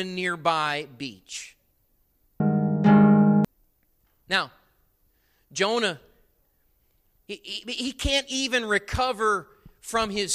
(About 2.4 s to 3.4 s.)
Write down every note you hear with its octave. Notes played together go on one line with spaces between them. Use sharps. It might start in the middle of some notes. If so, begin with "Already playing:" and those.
Already playing: G2 D#3 G#3 F#5
G2 D#3 G#3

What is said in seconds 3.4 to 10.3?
Now, Jonah, he, he, he can't even recover from his